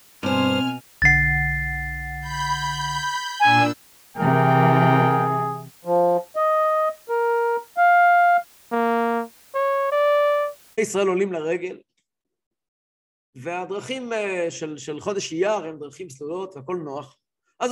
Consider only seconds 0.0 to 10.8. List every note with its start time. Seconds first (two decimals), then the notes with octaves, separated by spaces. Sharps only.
0.23 G2 B2 C4 C5 G#5 F6
1.02 B1 D3 F#5 A6 C7
2.20 B5 G6
3.40 A#2 D4 G#5 E6
4.17 C3 E3 G#4 A#4 G5
5.85 F3
6.36 D#5
7.09 A#4
7.78 F5
8.72 A#3
9.55 C#5
9.92 D5